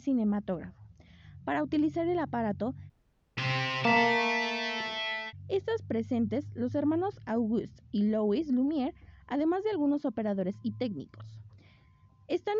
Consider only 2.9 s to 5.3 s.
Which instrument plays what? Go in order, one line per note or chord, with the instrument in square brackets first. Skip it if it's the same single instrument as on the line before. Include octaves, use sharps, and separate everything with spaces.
[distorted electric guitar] C3 C4
[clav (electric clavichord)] A#3 [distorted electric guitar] E5 A5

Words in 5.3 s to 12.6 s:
estos presentes los hermanos Auguste y Louis Lumière, además de algunos operadores y técnicos. Están